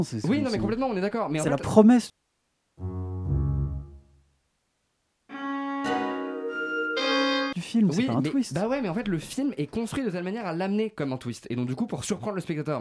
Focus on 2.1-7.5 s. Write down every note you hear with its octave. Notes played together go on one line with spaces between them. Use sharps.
F#2
C#2
C#4
D#4 F#4 A#4 B4
F6
C#4 C5 D#6